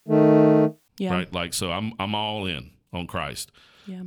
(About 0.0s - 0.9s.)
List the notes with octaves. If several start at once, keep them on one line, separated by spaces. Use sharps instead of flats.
D#3 A3